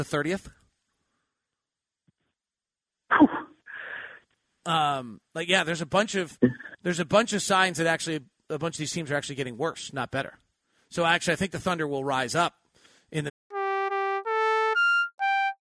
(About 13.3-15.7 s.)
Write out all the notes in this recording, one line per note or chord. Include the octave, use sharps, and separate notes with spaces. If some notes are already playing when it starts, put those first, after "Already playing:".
G4
G4
A4
F6
G5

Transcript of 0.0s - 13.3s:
30th. Um, like yeah, there's a bunch of there's a bunch of signs that actually a bunch of these teams are actually getting worse, not better. So actually, I think the Thunder will rise up in the